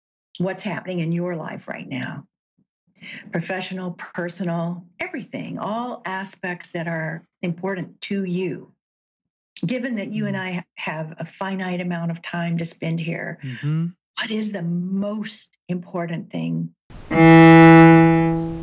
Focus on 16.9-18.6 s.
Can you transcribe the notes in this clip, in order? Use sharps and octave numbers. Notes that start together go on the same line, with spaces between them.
E3